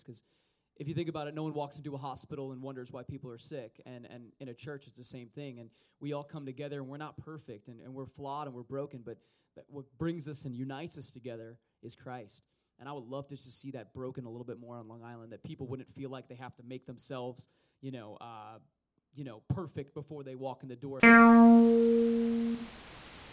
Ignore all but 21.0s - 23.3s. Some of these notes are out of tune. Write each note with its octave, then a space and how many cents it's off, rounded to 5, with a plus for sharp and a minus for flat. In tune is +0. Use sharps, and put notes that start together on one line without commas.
A#3 -10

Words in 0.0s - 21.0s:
Because if you think about it, no one walks into a hospital and wonders why people are sick. And, and in a church, it's the same thing. And we all come together and we're not perfect and, and we're flawed and we're broken, but what brings us and unites us together is Christ. And I would love to just see that broken a little bit more on Long Island, that people wouldn't feel like they have to make themselves, you know, uh, you know, perfect before they walk in the door.